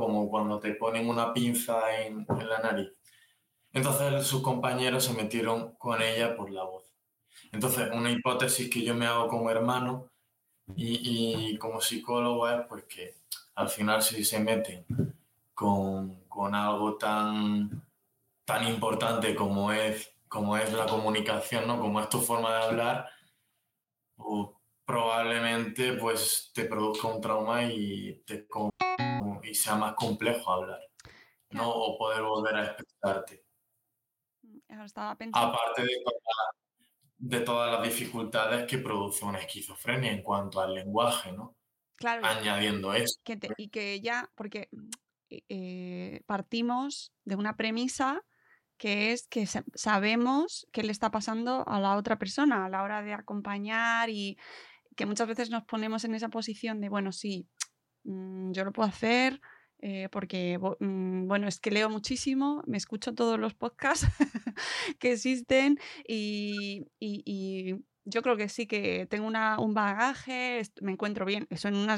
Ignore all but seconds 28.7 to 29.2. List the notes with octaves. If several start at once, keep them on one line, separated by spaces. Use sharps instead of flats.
F#4
B2 C#4